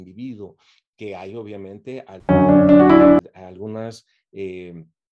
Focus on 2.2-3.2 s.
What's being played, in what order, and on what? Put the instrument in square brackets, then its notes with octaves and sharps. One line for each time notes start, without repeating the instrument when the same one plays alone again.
[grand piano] F#2 D3 F#3 C#4
D4
D4
F#4
E4
D4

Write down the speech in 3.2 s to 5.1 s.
algunas... Eh,